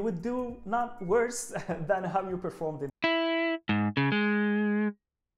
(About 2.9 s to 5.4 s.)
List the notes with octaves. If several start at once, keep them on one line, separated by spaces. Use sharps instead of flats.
E4
G#2
C#3
G#3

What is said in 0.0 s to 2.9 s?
would do not worse than how you performed in